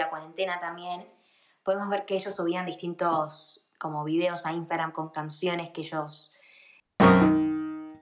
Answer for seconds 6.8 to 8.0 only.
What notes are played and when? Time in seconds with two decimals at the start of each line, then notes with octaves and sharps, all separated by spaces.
7.00 B1 F#2 C4 A#4 C#6 D#6
7.21 D#3